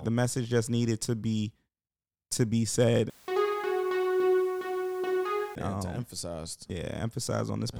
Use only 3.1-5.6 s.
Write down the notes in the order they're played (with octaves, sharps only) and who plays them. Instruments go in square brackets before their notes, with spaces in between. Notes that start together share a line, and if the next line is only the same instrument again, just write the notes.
[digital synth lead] F#4
G#4
F#4
F#4
F#4
F#4
F#4
G#4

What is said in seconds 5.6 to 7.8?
And to um, emphasize. yeah, emphasize on this Yeah.